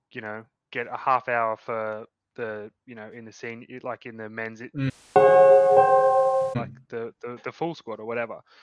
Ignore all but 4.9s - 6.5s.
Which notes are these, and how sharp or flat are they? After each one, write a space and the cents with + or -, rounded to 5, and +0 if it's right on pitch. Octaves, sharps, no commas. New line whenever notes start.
G#4 +0 C#5 -40 F#5 +0
C5 +25 G5 -20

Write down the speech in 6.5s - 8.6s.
like the, the the full squad or whatever